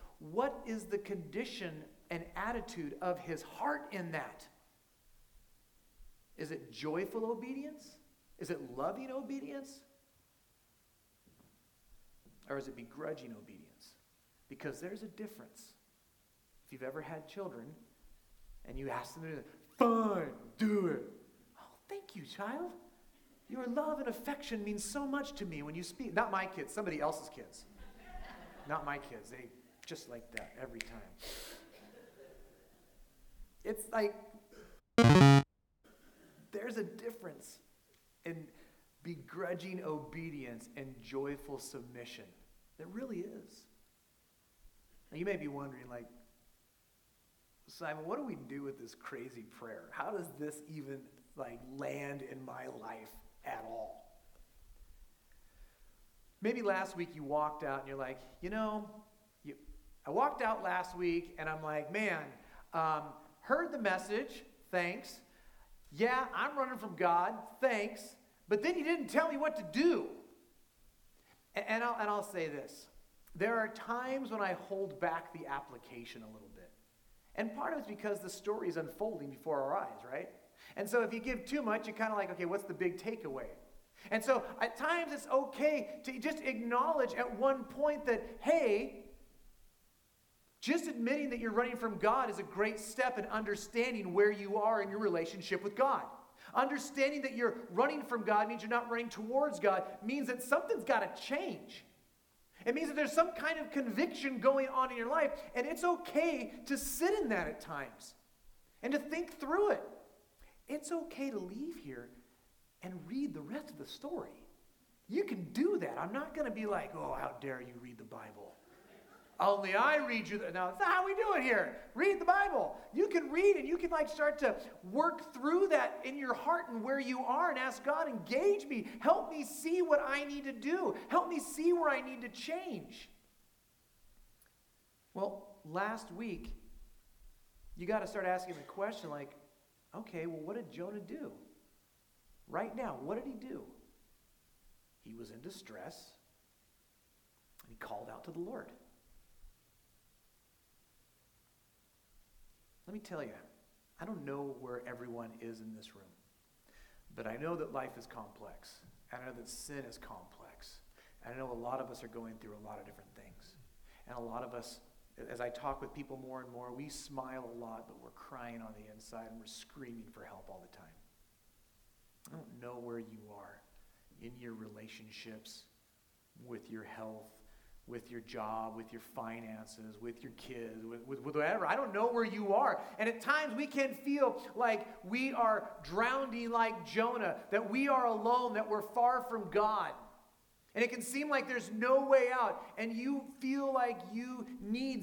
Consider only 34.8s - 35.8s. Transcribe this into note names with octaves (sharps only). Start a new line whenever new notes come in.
A#3
A#2
D3
F#3
C#3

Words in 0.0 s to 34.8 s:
what is the condition and attitude of his heart in that? Is it joyful obedience? Is it loving obedience? Or is it begrudging obedience? Because there's a difference. If you've ever had children and you ask them to do it, fine, do it. Oh, thank you, child. Your love and affection means so much to me when you speak. Not my kids, somebody else's kids. Not my kids. They just like that every time. It's like